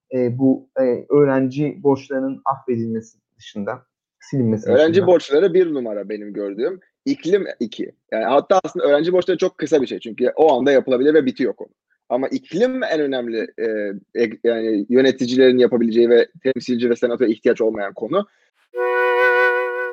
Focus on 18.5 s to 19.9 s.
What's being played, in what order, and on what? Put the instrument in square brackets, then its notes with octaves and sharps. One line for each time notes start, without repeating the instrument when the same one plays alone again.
[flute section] F#4 B4